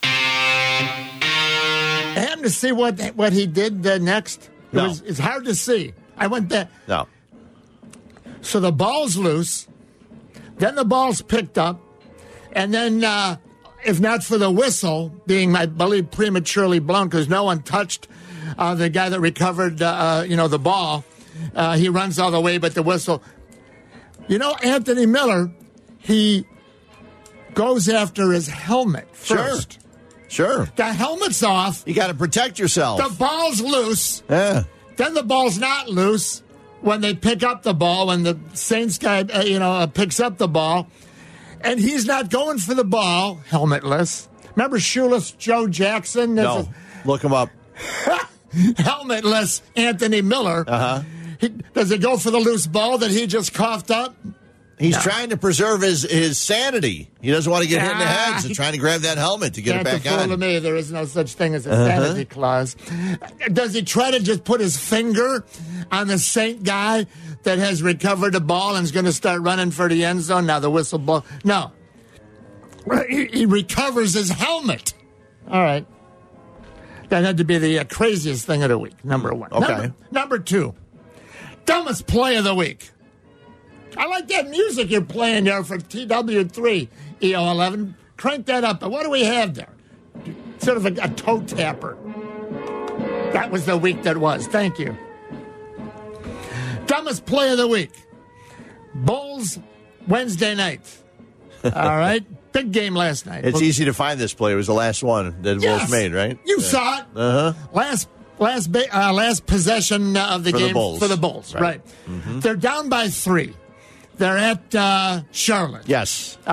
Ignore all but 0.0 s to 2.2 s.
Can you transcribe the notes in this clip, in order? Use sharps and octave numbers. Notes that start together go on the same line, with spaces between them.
C3 C4
D#3 A#4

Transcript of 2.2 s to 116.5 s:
happen to see what what he did uh, next? It No. was, it's hard to see. I went there. No. So the ball's loose. Then the ball's picked up, and then uh, if not for the whistle being, I believe, prematurely blown because no one touched uh, the guy that recovered, uh, uh, you know, the ball. Uh, he runs all the way, but the whistle. You know, Anthony Miller, he goes after his helmet first. Sure. The helmet's off. You got to protect yourself. The ball's loose. yeah. Then the ball's not loose when they pick up the ball, when the Saints guy, uh, you know, uh, picks up the ball. and he's not going for the ball helmetless. Remember shoeless Joe Jackson? There's No, look him up. helmetless Anthony Miller. Uh-huh. He, does he go for the loose ball that he just coughed up? He's trying to preserve his, his sanity. He doesn't want to get hit in the Ah. head, so trying to grab that helmet to get Can't it back on. Uh-huh. me. There is no such thing as a sanity clause. Does he try to just put his finger on the Saint guy that has recovered the ball and is going to start running for the end zone? Now the whistle blow. No. He, he recovers his helmet. All right. That had to be the uh, craziest thing of the week. Number one. Okay. Number, number two. Dumbest play of the week. I like that music you're playing there for TW3 EO11. Crank that up. What do we have there? Sort of a, a toe tapper. That was the week that was. Thank you. Dumbest play of the week. Bulls Wednesday night. All right. Big game last night. It's easy to find this play. It was the last one that Yes. Wolves made, right? You saw it. Uh huh. Last last ba- uh, last possession uh, of the For the game Bulls. for the Bulls. Right. Mm-hmm. Right. They're down by three. They're at uh, Charlotte. Yes. All